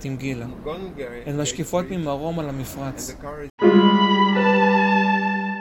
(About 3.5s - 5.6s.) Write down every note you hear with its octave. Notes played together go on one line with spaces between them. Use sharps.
G3 G#3 F4 B5
B4 A5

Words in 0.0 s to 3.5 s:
עם גילה. הן משקיפות ממרום על המפרץ.